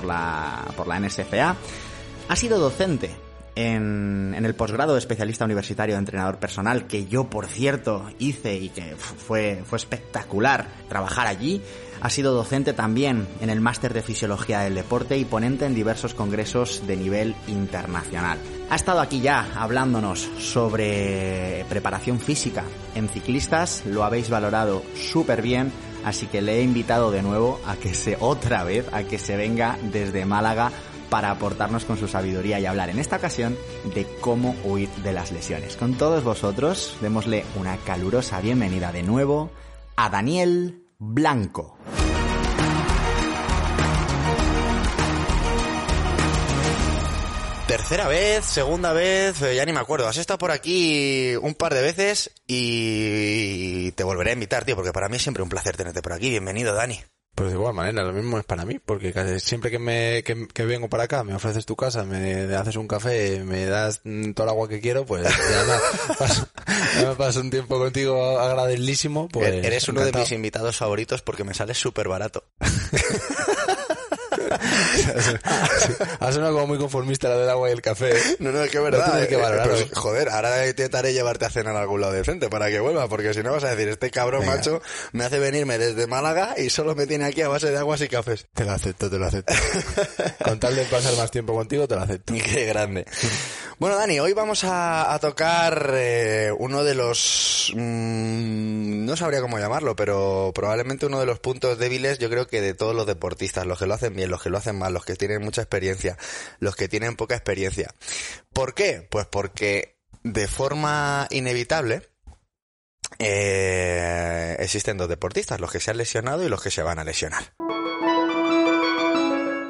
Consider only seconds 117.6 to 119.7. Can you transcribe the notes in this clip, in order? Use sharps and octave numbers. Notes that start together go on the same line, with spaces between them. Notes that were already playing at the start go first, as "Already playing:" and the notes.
Already playing: E4
A4 C#6
B4 C#6
E4 A5
B5
B4
E4 D6
D6
E4 E6
B4 D6
B4 C#6
E4 D6
C#4 E6
C#5
C#5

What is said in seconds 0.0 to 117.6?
la, por la NSFA, ha sido docente en, en, el posgrado de especialista universitario de entrenador personal, que yo, por cierto, hice y que fue, fue espectacular trabajar allí. Ha sido docente también en el máster de fisiología del deporte y ponente en diversos congresos de nivel internacional. Ha estado aquí ya hablándonos sobre preparación física en ciclistas, lo habéis valorado súper bien, así que le he invitado de nuevo a que se otra vez, a que se venga desde Málaga para aportarnos con su sabiduría y hablar en esta ocasión de cómo huir de las lesiones. Con todos vosotros, démosle una calurosa bienvenida de nuevo a Daniel Blanco. Tercera vez, segunda vez, ya ni me acuerdo. Has estado por aquí un par de veces y te volveré a invitar, tío, porque para mí es siempre un placer tenerte por aquí. Bienvenido, Dani. Pues de igual manera, lo mismo es para mí, porque siempre que me que, que, vengo para acá, me ofreces tu casa, me haces un café, me das todo el agua que quiero, pues ya me paso, ya me paso un tiempo contigo agradabilísimo. Pues, Eres uno encantado. de mis invitados favoritos porque me sales súper barato. ha sonado como muy conformista la del agua y el café. No, no, es que es verdad. No que valorar, pues, joder, ahora intentaré llevarte a cenar a algún lado decente para que vuelva, porque si no vas a decir, este cabrón Venga. macho me hace venirme desde Málaga y solo me tiene aquí a base de aguas y cafés. Te lo acepto, te lo acepto. Con tal de pasar más tiempo contigo, te lo acepto. Qué grande. Bueno, Dani, hoy vamos a, tocar eh, uno de los... Mmm, no sabría cómo llamarlo, pero probablemente uno de los puntos débiles, yo creo que de todos los deportistas, los que lo hacen bien, los que lo hacen mal, los que tienen mucha experiencia, los que tienen poca experiencia. ¿Por qué? Pues porque de forma inevitable eh, existen dos deportistas, los que se han lesionado y los que se van a lesionar.